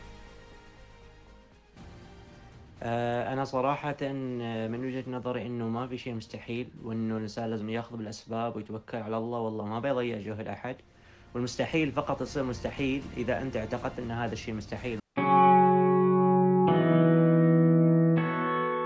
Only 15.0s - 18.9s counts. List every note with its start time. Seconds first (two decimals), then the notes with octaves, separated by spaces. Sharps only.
15.17 C#3 F#3 C#4
16.68 E3 B3 D#4
18.17 B3 F#4 A4 C#5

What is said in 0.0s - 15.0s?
آه، أنا صراحة من وجهة نظري إنه ما في شيء مستحيل وإنه الإنسان لازم يأخذ بالأسباب ويتوكل على الله. والله ما بيضيع جهد أحد. والمستحيل فقط يصير مستحيل إذا أنت اعتقدت أن هذا الشيء مستحيل